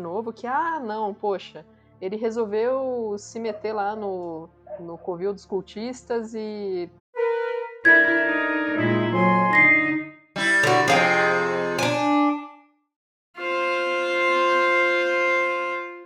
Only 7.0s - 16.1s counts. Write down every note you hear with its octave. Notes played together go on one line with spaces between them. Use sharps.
A#4 B4
D4 E4 A4 A#4 G#6
D#4
A#2 G#3 D#4 E4
F2 F#3 G#5 C6
D3 D#4 A#6 C7
G3 E4
D3 F#4
F2 C3 G#4 F5 G5
D4 G#5
F4 C5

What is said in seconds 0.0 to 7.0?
novo, que, ah, não, poxa, ele resolveu se meter lá no, no covil dos cultistas e.